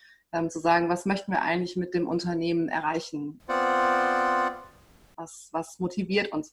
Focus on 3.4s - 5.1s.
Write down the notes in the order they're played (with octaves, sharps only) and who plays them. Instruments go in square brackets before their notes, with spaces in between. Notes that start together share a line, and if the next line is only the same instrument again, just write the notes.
[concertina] B3 C4 F4 C5 D5 F#5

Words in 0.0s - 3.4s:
ähm, zu sagen, was möchten wir eigentlich mit dem Unternehmen erreichen?